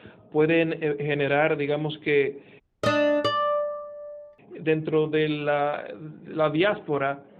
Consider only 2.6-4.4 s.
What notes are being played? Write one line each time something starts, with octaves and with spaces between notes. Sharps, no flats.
D4 D#5
D5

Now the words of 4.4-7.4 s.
dentro de la, la diáspora